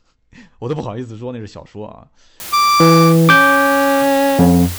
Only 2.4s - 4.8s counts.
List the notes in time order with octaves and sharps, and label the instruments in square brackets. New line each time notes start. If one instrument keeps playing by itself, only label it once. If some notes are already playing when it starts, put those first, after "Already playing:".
[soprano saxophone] D6
[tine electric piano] E3
[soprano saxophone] C#4 [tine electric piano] D6 G6
[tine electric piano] F2